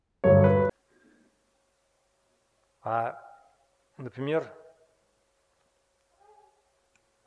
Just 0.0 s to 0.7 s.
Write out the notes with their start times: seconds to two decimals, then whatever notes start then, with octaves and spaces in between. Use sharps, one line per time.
0.24 G2 D3 F#3 C#5
0.44 B4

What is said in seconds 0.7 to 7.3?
А, например,